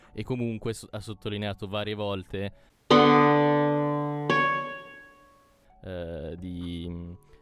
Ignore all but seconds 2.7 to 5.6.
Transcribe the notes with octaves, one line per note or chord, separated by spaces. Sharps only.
D3 B3 C6
C#5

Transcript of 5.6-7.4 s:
eh, di,